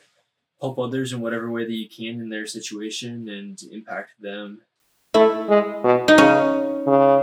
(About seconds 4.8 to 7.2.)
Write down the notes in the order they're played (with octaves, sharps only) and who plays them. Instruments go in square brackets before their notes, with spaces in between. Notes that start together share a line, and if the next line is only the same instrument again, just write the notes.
[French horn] A3 [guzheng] E4
[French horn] G#3
B2
[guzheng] D#4
[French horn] C#3 [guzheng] C#4
[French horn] C#3